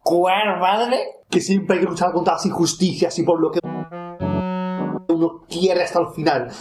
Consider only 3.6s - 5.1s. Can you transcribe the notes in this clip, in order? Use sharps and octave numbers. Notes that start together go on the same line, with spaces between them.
D#3 E3 F#3 B3
F3
F#2 C#3 E3 F#3 A3 D4
D#3 G#3 B3 D4 F#4